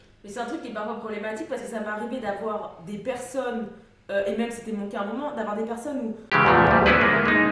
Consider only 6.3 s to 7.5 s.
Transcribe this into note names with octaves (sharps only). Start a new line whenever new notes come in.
C#3 E3 G#3 G4
E2 A#2 F3 A3
D2 G3
B3 C#4 E4 G#4 B4
G#3 A#3
G#3 D#4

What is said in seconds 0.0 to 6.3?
Mais c'est un truc qui est parfois problématique parce que ça m'est arrivé d'avoir des personnes, et même c'était mon cas à un moment, d'avoir des personnes